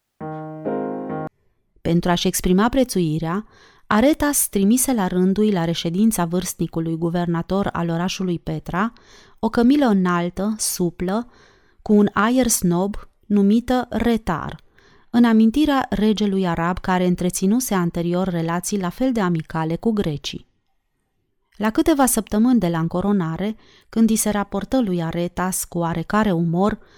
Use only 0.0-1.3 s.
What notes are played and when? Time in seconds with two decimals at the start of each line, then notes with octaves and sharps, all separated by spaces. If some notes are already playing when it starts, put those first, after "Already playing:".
0.21 D#3
0.65 G#3 C4 F4 A#4
1.10 D#3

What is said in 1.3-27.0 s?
Pentru a-și exprima prețuirea, Aretas trimise la rândui la reședința vârstnicului guvernator al orașului Petra o cămilă înaltă, suplă, cu un aer snob numită retar– în amintirea regelui arab care întreținuse anterior relații la fel de amicale cu grecii. La câteva săptămâni de la încoronare, când i se raportă lui Aretas cu oarecare umor